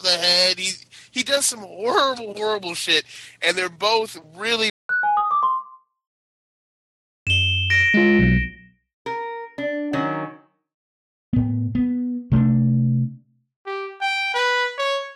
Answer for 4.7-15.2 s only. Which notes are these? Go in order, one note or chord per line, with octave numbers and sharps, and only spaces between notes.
F#6
G#5
D#6
D6
C6
F#2 E7 G7
A#6 D7
G#3 F4
B1
A#4
D4
D#3 F#3 C#4
A2 B3
B3
C3 A3 C#4 D4
G4
G5
B4
C#5